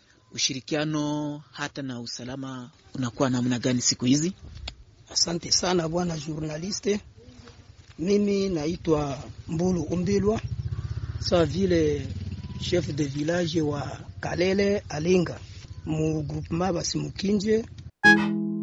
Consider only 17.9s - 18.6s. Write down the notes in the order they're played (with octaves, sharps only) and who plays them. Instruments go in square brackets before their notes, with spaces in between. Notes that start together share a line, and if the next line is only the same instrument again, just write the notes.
[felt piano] E3 G#3 [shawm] G#5